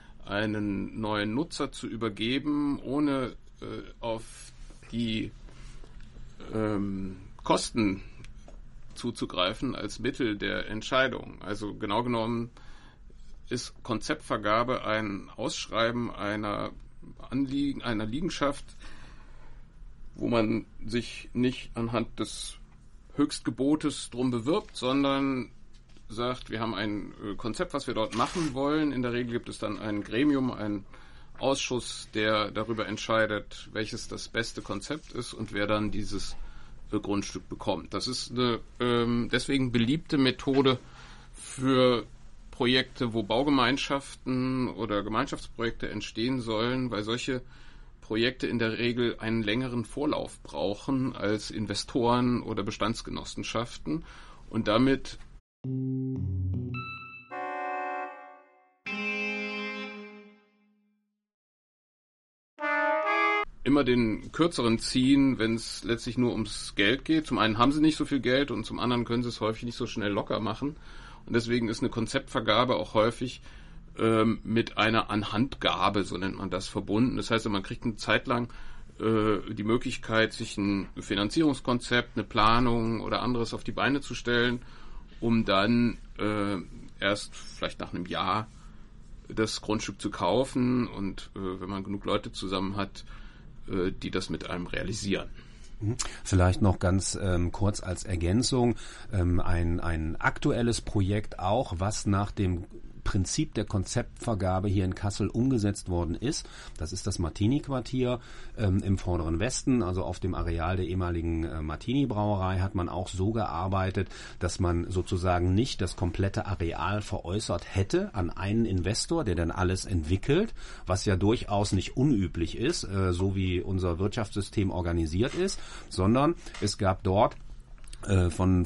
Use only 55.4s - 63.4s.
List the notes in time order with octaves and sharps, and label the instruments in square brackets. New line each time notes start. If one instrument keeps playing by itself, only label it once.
[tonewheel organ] C3
F#2
B2
E6
[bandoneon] C#4 D4 F#4 C5
[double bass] G#3 [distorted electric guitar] C4
[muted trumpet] D4 [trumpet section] D#4
[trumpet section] E4 C#6 D6 [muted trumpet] G#4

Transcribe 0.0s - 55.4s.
einen neuen Nutzer zu übergeben, ohne äh, auf die ähm, Kosten zuzugreifen als Mittel der Entscheidung. Also genau genommen ist Konzeptvergabe ein Ausschreiben einer Anliegen, einer Liegenschaft, wo man sich nicht anhand des Höchstgebotes drum bewirbt, sondern sagt, wir haben ein äh, Konzept, was wir dort machen wollen. In der Regel gibt es dann ein Gremium, ein Ausschuss, der darüber entscheidet, welches das beste Konzept ist und wer dann dieses Grundstück bekommt. Das ist eine ähm, deswegen beliebte Methode für Projekte, wo Baugemeinschaften oder Gemeinschaftsprojekte entstehen sollen, weil solche Projekte in der Regel einen längeren Vorlauf brauchen als Investoren oder Bestandsgenossenschaften und damit